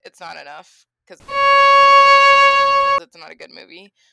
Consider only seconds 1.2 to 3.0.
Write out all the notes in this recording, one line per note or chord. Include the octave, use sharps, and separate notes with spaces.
C#5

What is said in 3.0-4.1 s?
it's not a good movie.